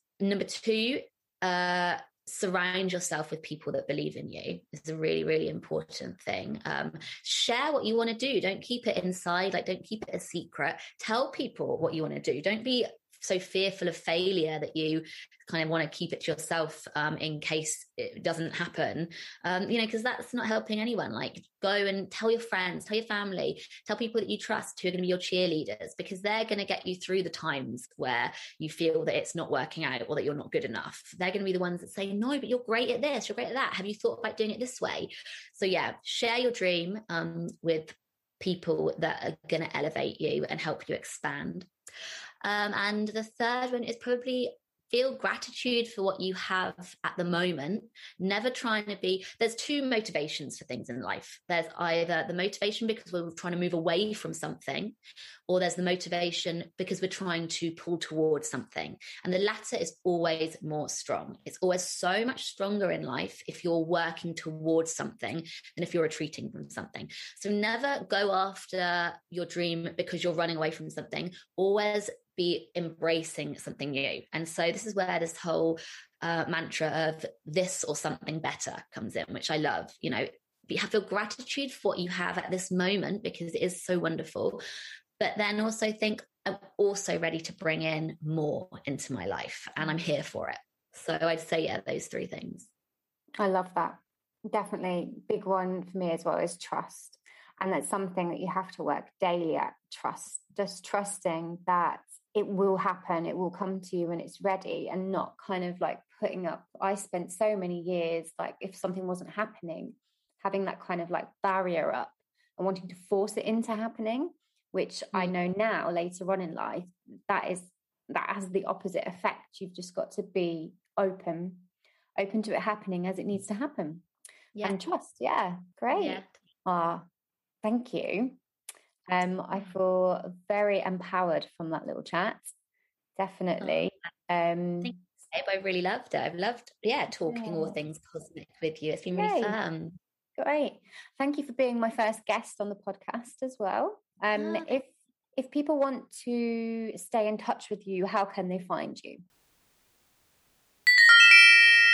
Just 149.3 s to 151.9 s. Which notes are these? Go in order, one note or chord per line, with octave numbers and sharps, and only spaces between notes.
B6
A#6
F6
E7
D7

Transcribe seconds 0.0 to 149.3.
number two, uh, surround yourself with people that believe in you is a really really important thing. Um, share what you want to do. Don't keep it inside like don't keep it a secret. Tell people what you want to do. Don't be so fearful of failure that you kind of want to keep it to yourself um, in case it doesn't happen. Um, you know because that's not helping anyone. Like go and tell your friends tell your family tell people that you trust who are going to be your cheerleaders because they're going to get you through the times where you feel that it's not working out or that you're not good enough. They're going to be the ones that say no but you're great at this you're great at that. Have you thought about doing it this way? So yeah share your dream um, with people that are going to elevate you and help you expand. Um, and the third one is probably feel gratitude for what you have at the moment. Never trying to be there's two motivations for things in life. There's either the motivation because we're trying to move away from something or there's the motivation because we're trying to pull towards something. And the latter is always more strong. It's always so much stronger in life if you're working towards something than if you're retreating from something. So never go after your dream because you're running away from something. Always be embracing something new. And so this is where this whole uh, mantra of this or something better comes in, which I love. You know, be, feel gratitude for what you have at this moment because it is so wonderful. But then also think, I'm also ready to bring in more into my life and I'm here for it. So I'd say, yeah, those three things. I love that. Definitely. Big one for me as well is trust. And that's something that you have to work daily at trust, just trusting that it will happen, it will come to you when it's ready, and not kind of like putting up. I spent so many years, like, if something wasn't happening, having that kind of like barrier up and wanting to force it into happening, which mm. I know now later on in life, that is that has the opposite effect. You've just got to be open, open to it happening as it needs to happen. Yeah. And trust. Yeah. Great. Yeah. Ah, thank you. Um, I feel very empowered from that little chat. Definitely. Oh, um, I really loved it. I've loved, yeah, talking yeah. all things cosmic with you. It's been really fun. Great. Thank you for being my first guest on the podcast as well. Um, oh, if if people want to stay in touch with you, how can they find you?